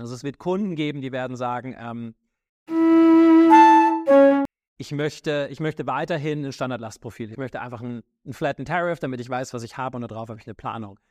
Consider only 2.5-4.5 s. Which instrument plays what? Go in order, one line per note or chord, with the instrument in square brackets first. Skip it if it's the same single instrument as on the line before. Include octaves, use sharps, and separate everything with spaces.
[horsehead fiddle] E4
[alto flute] A5
[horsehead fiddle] C#4 [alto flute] C#5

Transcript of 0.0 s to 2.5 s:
Also es wird Kunden geben, die werden sagen, ähm,